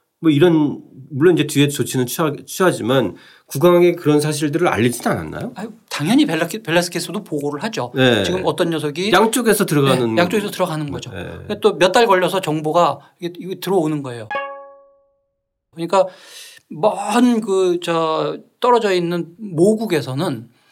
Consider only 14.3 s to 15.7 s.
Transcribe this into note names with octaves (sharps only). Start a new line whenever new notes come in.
C#5 G#5